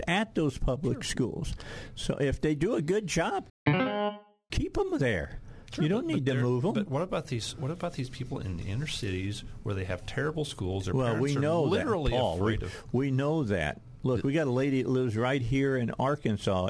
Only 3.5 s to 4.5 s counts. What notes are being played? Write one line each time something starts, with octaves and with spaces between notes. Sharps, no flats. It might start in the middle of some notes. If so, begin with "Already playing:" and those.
D3
F#3
C4
G#3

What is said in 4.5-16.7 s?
keep them there. Sure, you don't but- need but to move them. But what about these? What about these people in the inner cities where they have terrible schools? Their Well, parents we are know literally that, Paul. afraid we, of. we know that. Look, we got a lady that lives right here in Arkansas,